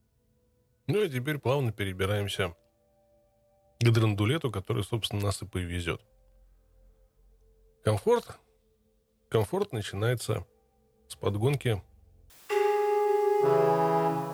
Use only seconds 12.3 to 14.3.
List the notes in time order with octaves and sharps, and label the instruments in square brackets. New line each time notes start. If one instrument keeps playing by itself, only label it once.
[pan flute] G4 [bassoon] G#4
[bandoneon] C#3 E3